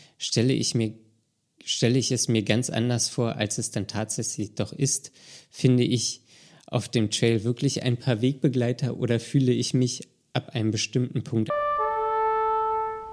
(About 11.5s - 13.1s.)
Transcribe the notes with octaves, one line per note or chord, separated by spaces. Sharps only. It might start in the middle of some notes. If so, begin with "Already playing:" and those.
Already playing: D5
A4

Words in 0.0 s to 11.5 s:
stelle ich mir, stelle ich es mir ganz anders vor, als es dann tatsächlich doch ist. Finde ich auf dem Trail wirklich ein paar Wegbegleiter oder fühle ich mich ab einem bestimmten Punkt